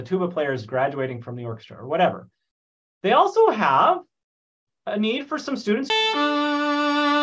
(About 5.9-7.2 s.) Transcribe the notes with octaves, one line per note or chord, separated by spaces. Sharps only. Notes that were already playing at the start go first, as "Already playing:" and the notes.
Already playing: A4
D4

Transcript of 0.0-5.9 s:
tuba player is graduating from the orchestra or whatever. They also have a need for some students